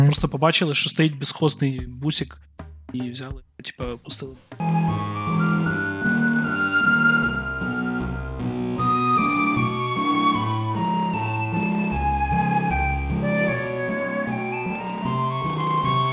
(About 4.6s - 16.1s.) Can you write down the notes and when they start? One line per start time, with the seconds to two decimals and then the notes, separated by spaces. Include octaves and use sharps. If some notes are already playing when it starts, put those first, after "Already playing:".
Already playing: E3 G#3 G#5
4.88 G#2 C#6
5.14 D6
5.27 E3 G#3
5.39 F6
5.66 G2 F#6
6.04 D#3 G3 A#3
6.44 G2 F6
6.84 D#3 G3 A#3
7.22 C2 F6
7.61 B2 F#3
8.00 C2
8.40 B2 F#3
8.79 B2 D#6
9.18 F#3 A3 D4 D6
9.56 B2 C#6
9.96 F#3 A3 D4
10.35 A2 B5
10.75 F3 G#3 A#5
11.13 A2 A5
11.53 F3 G#3 A5
11.92 C#2 G#5
12.31 C#3 F3 G#3
12.70 C#2 G5
13.10 C#3 F3 G#3
13.22 D5
13.48 B2 C#5
13.88 F#3 A3
14.26 B2 G5 G#5
14.53 A5
14.66 F#3 A3
14.79 A#5
15.05 C3 C6
15.30 C#6
15.44 D#3 F#3
15.57 C6
15.83 C3 C#6